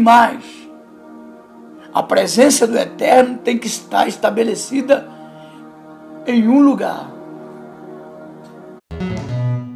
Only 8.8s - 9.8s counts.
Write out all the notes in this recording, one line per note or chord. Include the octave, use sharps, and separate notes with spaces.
E2
F#3
A2
C#3
B2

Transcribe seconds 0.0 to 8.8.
mais. A presença do Eterno tem que estar estabelecida em um lugar.